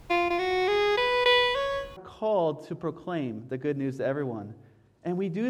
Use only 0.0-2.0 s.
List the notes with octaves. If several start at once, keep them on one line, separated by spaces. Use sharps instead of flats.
F4
F4
F#4
G#4
B4
B4
C#5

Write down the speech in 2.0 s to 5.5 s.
called to proclaim the good news to everyone. And we do